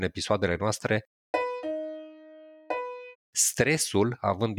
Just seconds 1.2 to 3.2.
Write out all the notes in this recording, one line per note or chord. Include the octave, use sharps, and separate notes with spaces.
B4
D#4
B4